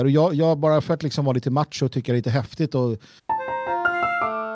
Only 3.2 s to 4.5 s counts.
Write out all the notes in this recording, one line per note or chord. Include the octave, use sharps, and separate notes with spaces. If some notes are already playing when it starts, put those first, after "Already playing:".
A5
C5
A#5
F4 A#5
F6
F5
E6
A3 D6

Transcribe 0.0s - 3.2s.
Och jag, jag bara för att liksom vara lite macho och tycka det är lite häftigt och